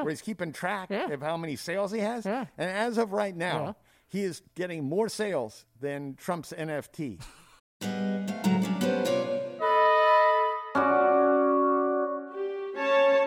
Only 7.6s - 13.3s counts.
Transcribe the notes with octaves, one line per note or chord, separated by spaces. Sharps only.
G3 B3 G#4 D#5
G#2 A3 F5
D2 A2 F#3 G#3 A4 A#5
C#4 D4 D5
B3 C#4 G4 A4 B4 C5
C3 F4 C#5 D5
A4 D#5 B5
C#4 F#4 D5
G4
C#4 C#5 A5